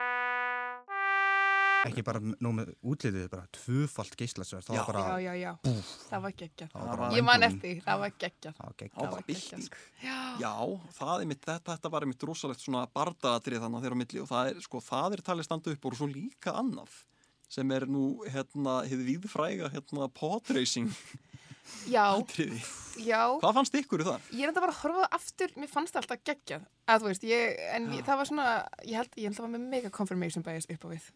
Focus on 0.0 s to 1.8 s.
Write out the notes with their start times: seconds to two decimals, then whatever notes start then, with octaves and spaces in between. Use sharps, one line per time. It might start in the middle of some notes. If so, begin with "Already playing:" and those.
Already playing: B3
0.90 G4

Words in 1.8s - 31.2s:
ekki bara nú með útlitið, bara tvöfalt geislasverð, það Já. var bara Já, já, já, það var geggjað. Ég man eftir, því, það var geggjað. það var bylting. sko. Já. Já, það er mitt, þetta, þetta var mitt rosalegt svona bardaðatrið þannig að þeirra á milli og það er, sko, það er talið standa upp og svo líka annað sem er nú, hérna, hefði viðfræga, hérna, podracing Já, já. Hvað fannst ykkur í það? Ég er enda bara að horfa aftur, mér fannst það alltaf geggjað. Að þú veist, ég, en ég, það var svona, ég held, ég held það var með mega confirmation bias upp á við.